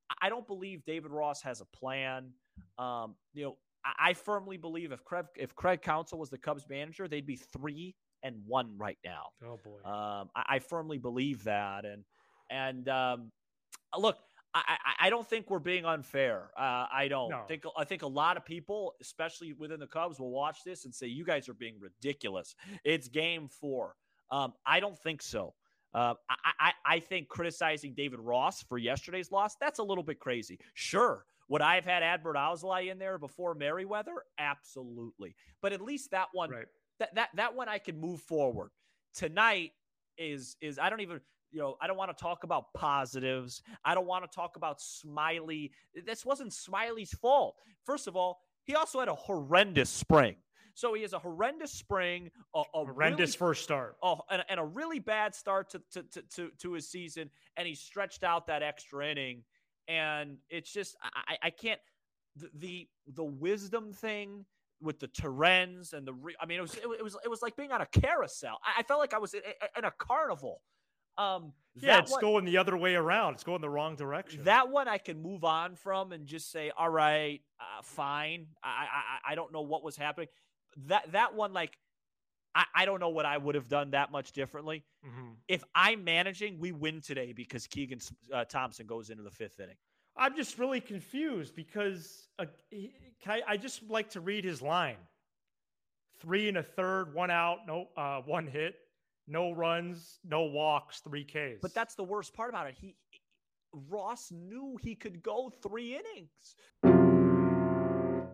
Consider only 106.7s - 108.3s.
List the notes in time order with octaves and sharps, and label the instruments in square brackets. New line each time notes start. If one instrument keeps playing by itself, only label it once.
[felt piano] F#2 C3 F3 F4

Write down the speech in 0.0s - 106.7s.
I don't believe David Ross has a plan. Um, you know, I, I firmly believe if Craig if Craig Counsell was the Cubs manager, they'd be three and one right now. Oh boy, um, I, I firmly believe that, and and um, look, I, I, don't think we're being unfair. Uh, I don't no. think. I think a lot of people, especially within the Cubs, will watch this and say, "You guys are being ridiculous." It's Game Four. Um, I don't think so. Uh, I, I, I think criticizing David Ross for yesterday's loss that's a little bit crazy. Sure, would I have had Adbert Alzolay in there before Merryweather? Absolutely. But at least that one, right. that that that one, I can move forward. Tonight is is I don't even you know, I don't want to talk about positives. I don't want to talk about Smyly. This wasn't Smyly's fault. First of all, he also had a horrendous spring. So he has a horrendous spring, a, a horrendous really, first start, oh, and, and, a really bad start to, to, to, to, to his season, and he stretched out that extra inning, and it's just I, I can't the, the the wisdom thing with the Torrens and the re- I mean it was it, was it was like being on a carousel. I, I felt like I was in, in a carnival. Um, yeah, it's one, going the other way around. It's going the wrong direction. That one I can move on from and just say, all right, uh, fine. I, I I don't know what was happening. That that one, like, I, I don't know what I would have done that much differently. Mm-hmm. If I'm managing, we win today because Keegan uh, Thompson goes into the fifth inning. I'm just really confused because uh, I, I just like to read his line: three and a third, one out, no uh, one hit no runs, no walks, three Ks. But that's the worst part about it. He Ross knew he could go three innings.